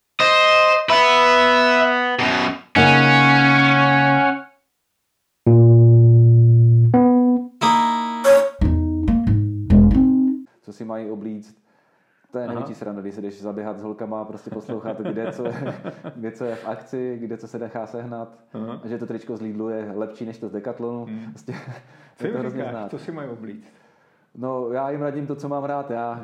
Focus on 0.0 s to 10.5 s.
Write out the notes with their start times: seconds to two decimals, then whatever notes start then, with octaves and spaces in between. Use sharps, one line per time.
0.20 C5 D#5
0.90 B3 B4 E5
2.19 F#2 B2
2.76 C#3 A#3 C#4 D#4 F#5
5.47 A#2
6.94 B3
7.61 A#3 D#4 E4
8.25 C#5
8.61 E2 D#4
9.08 A#3
9.27 G#2
9.70 E1 G#3
9.91 C4 D#4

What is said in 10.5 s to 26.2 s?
co si mají oblíct, to je největší sranda, když se jdeš zaběhat s holkama, prostě poslouchat, kde co, je, kde co je v akci, kde co se nechá sehnat. Aha. Že to tričko z Lidlu je lepší než to z Decathlonu. Hmm. Prostě, co to hrozně znát. Co si mají oblíct? No, já jim radím to, co mám rád já.